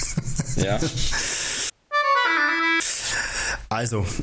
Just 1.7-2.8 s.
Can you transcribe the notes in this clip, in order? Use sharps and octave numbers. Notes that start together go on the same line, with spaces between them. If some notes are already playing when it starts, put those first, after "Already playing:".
D5
C#5
B4
E4
D4
E4
E4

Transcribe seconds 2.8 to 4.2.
Also,